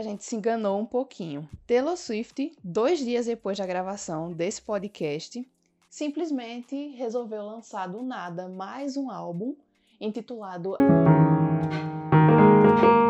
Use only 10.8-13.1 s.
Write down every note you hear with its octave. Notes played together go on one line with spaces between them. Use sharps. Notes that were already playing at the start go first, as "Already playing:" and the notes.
Already playing: C#4 G#4
E3
D#3
D#3
A#3
G#3
A#3
A#3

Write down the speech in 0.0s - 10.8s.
gente se enganou um pouquinho. Taylor Swift, dois dias depois da gravação desse podcast, simplesmente resolveu lançar do nada mais um álbum intitulado